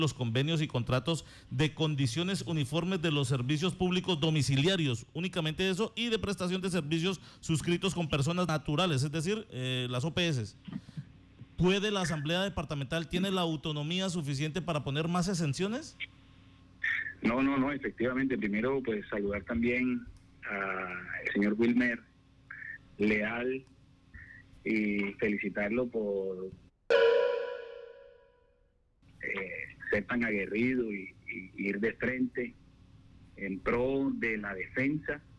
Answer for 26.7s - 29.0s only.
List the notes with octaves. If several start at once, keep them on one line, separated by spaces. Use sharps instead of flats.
A#4 B4 C#5 B5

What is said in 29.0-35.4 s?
eh, ser tan aguerrido y, ir de frente en pro de la defensa